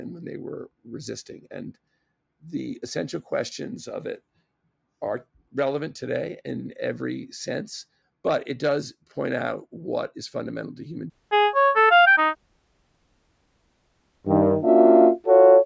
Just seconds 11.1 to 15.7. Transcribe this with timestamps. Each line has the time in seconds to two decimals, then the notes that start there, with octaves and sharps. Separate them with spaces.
11.32 G#4
11.55 C#5
11.76 A4
11.91 F5
12.07 G5
12.18 D#4
14.27 G2 D#3
14.63 A#3 C#4 D4 F4 F#4 E5
15.27 F4 F#4 A4 C#5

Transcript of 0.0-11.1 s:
and when they were resisting. And the essential questions of it are relevant today in every sense, but it does point out what is fundamental to human